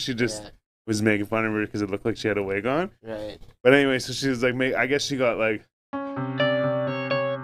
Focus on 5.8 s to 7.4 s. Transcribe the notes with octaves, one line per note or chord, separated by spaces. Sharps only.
C#4
C3
C3 D5
C3
C3 C#5
C3 C#5